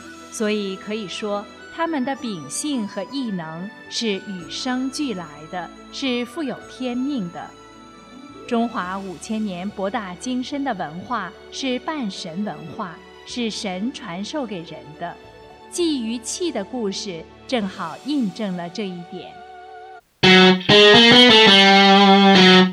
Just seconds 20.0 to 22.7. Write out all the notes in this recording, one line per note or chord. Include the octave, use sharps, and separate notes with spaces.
F#3
G#3
A#3
B3
A3
G3
F#3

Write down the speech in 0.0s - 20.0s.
所以可以说。他们的秉性和异能是与生俱来的，是富有天命的。中华五千年博大精深的文化是半神文化，是神传授给人的。祭于气的故事正好印证了这一点。